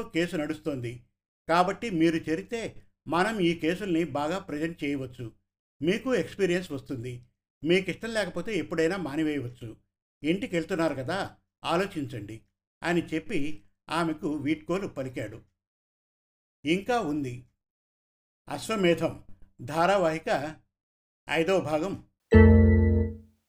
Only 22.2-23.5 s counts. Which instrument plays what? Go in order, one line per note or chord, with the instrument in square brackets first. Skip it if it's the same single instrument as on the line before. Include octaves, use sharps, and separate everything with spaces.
[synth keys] C2 F2 A3 A4 A#4 B6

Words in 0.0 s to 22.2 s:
కేసు నడుస్తోంది. కాబట్టి మీరు చేరితే మనం ఈ కేసుల్ని బాగా ప్రజెంట్ చేయవచ్చు. మీకు ఎక్స్పీరియన్స్ వస్తుంది. మీకు ఇష్టం లేకపోతే ఎప్పుడైనా మానివేయవచ్చు. ఇంటికి వెళ్తున్నారు కదా ఆలోచించండి అని చెప్పి ఆమెకు వీట్కోలు పలికాడు. ఇంకా ఉంది. అశ్వమేధం ధారావాహిక ఐదో భాగం